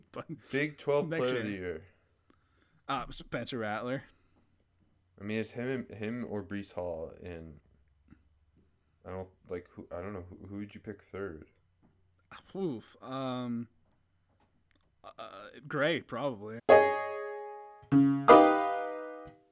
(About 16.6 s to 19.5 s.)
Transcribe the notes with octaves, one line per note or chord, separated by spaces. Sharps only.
G#4 C#5 D#5 G#5
C#3
D#4 G4 B4 F5 D6 D#6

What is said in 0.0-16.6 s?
but Big 12 Next player of the year. year. uh, Spencer Rattler. I mean, it's him, him or Breece Hall, and I don't like who. I don't know who, who would you pick third. Oof. Um. Uh, Gray probably.